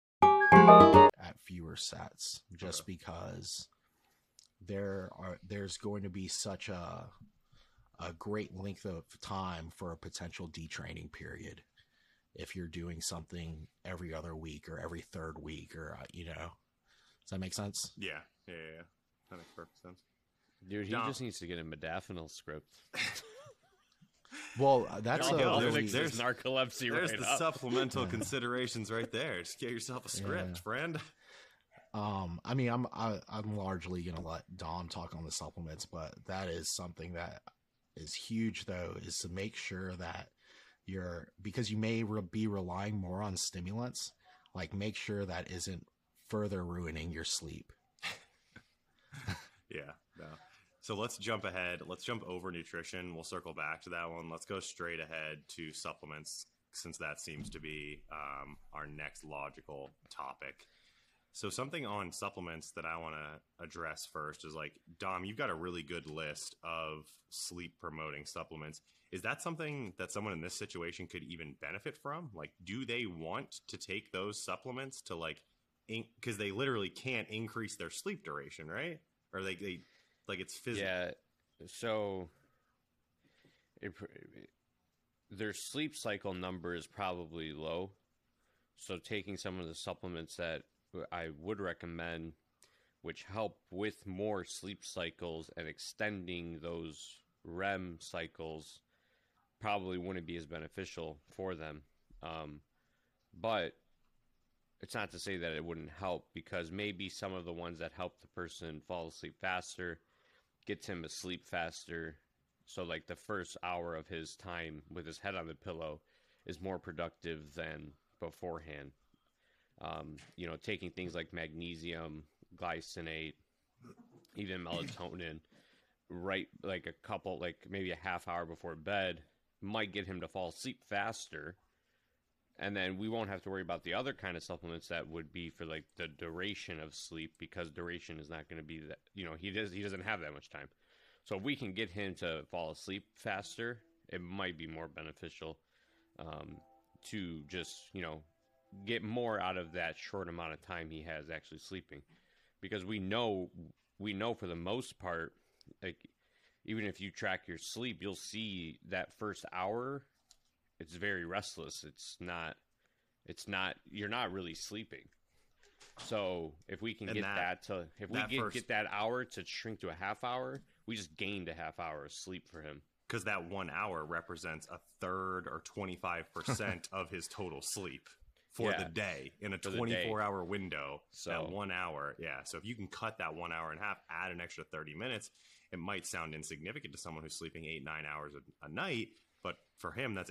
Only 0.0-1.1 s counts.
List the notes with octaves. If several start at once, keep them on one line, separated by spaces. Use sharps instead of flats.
G4 G#5 D6
G#6
F3 G#3 F4 G4 G#5
A#4 D#5 G#5 D#6
E4 A#4
D4 G#4 C#5 A#5